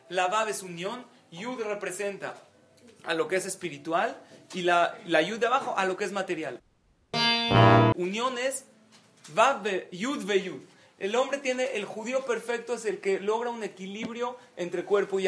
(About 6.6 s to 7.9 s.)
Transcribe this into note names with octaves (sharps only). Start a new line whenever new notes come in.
A#3
A#1 G2 E4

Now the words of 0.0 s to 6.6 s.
La Vav es unión, Yud representa a lo que es espiritual y la, la Yud de abajo a lo que es material.